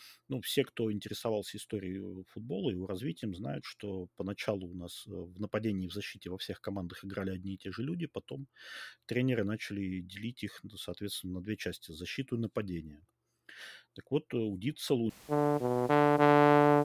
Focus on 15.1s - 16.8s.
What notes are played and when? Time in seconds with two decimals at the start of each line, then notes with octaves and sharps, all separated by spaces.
15.30 D3
15.60 B2
15.89 D3
16.19 D3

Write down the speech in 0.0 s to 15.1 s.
Ну, все, кто интересовался историей футбола и его развитием, знают, что поначалу у нас э, в нападении и в защите во всех командах играли одни и те же люди, потом тренеры начали делить их, соответственно, на две части– защиту и нападение. Так вот, у Дитцела у